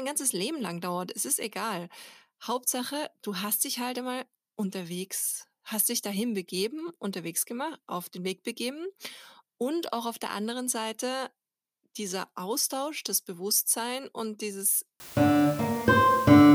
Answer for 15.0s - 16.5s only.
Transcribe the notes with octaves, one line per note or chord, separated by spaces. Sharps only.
D3
A#3
C5
D3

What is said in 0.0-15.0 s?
ganzes Leben lang dauert, es ist egal. Hauptsache, du hast dich halt einmal unterwegs, hast dich dahin begeben, unterwegs gemacht, auf den Weg begeben. Und auch auf der anderen Seite dieser Austausch, das Bewusstsein und dieses